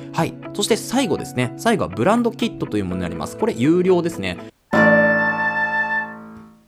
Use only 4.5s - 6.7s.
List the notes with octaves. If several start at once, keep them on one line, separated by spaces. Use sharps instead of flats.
A1 D4 B4 D5 A5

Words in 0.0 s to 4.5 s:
はい。そして最後ですね。最後はブランドキットというものになります。これ有料ですね。